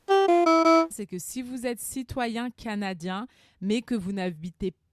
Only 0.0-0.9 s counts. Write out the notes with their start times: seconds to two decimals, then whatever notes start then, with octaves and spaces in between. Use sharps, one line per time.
0.10 G4
0.28 F4
0.46 E4
0.65 E4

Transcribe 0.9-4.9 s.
c'est que si vous êtes citoyen canadien, mais que vous n'habitez